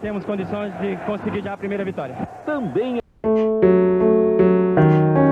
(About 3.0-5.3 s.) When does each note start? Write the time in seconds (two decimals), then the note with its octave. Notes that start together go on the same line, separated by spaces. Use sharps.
3.24 A3
3.62 F#3
4.00 A3
4.39 F#3
4.77 D#3
5.16 C#4